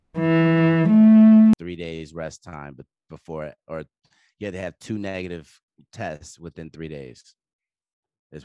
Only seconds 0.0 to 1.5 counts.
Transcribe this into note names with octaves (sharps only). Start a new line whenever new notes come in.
E3
A3